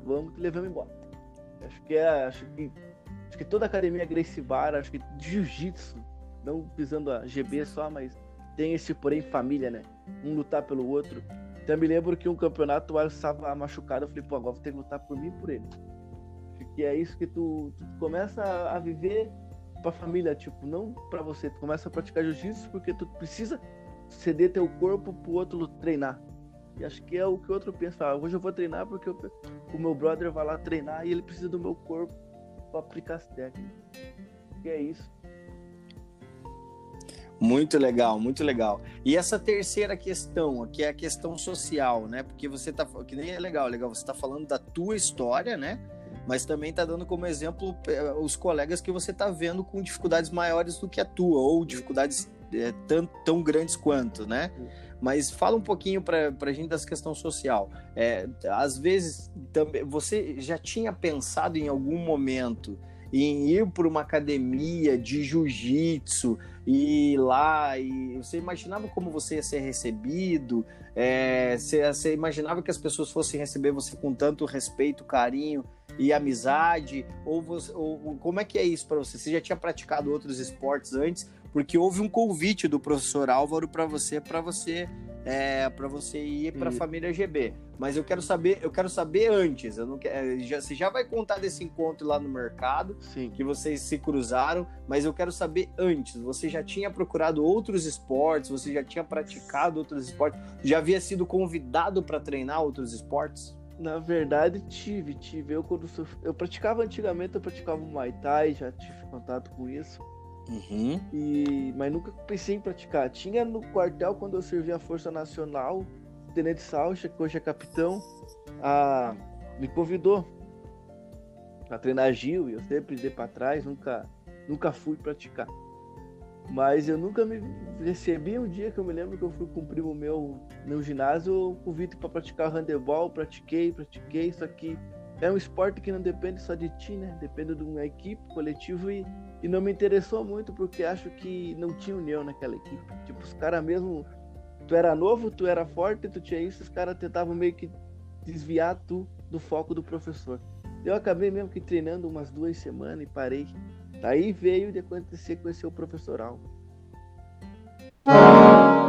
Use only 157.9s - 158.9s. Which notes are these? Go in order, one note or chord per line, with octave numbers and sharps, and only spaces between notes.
D3 F#3 G#3 A#3 C#4